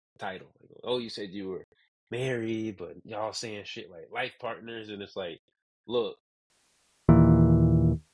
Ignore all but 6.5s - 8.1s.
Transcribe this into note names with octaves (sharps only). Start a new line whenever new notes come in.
D#2 A#2 E3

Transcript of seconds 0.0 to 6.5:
title like, oh you said you were married but y'all saying shit like life partners and it's like look